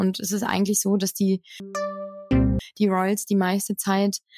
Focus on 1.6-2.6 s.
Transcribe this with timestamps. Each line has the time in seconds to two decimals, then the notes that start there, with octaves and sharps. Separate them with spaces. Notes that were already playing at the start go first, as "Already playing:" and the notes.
Already playing: G3
1.75 D5
2.31 C2 A#2 G3 C4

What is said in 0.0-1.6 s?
Und es ist eigentlich so, dass die,